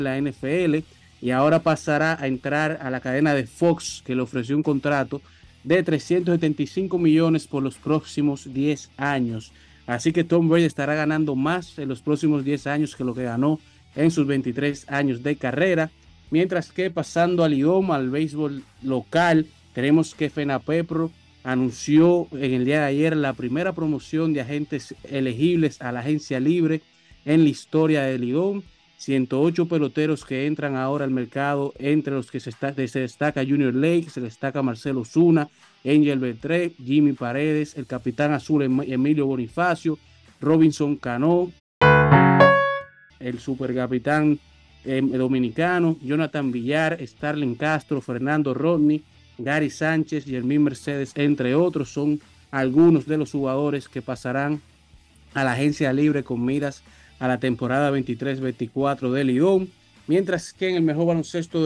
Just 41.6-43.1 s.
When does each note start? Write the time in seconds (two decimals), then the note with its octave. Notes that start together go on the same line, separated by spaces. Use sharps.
41.81 D2 B4
42.12 C#3 F#3
42.40 C#5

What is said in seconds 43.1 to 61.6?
el supercapitán eh, dominicano, Jonathan Villar, Starling Castro, Fernando Rodney, Gary Sánchez, Jermín Mercedes, entre otros, son algunos de los jugadores que pasarán a la agencia libre con miras a la temporada 23-24 de Lidón. Mientras que en el mejor baloncesto